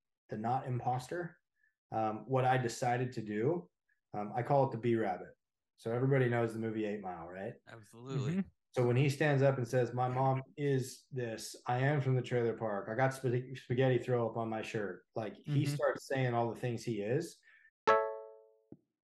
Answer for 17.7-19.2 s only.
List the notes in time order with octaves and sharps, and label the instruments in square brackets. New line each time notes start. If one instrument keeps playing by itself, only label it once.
[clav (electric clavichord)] A4 C#5 E5